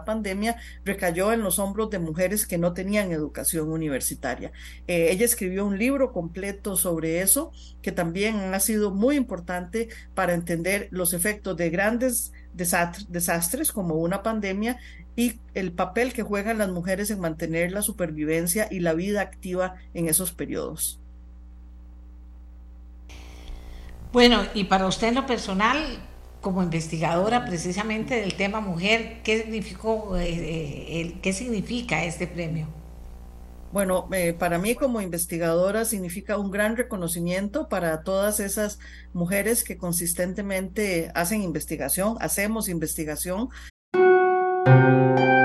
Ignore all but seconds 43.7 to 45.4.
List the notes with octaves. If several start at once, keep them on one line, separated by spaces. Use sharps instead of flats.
F#4
C3
G5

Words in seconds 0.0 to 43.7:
pandemia, recayó en los hombros de mujeres que no tenían educación universitaria. ella escribió un libro completo sobre eso, que también ha sido muy importante para entender los efectos de grandes desastres como una pandemia y el papel que juegan las mujeres en mantener la supervivencia y la vida activa en esos periodos. Bueno, y para usted en lo personal, como investigadora precisamente del tema mujer, ¿qué significó, eh, eh, qué significa este premio? Bueno, eh, para mí como investigadora significa un gran reconocimiento para todas esas mujeres que consistentemente hacen investigación, hacemos investigación,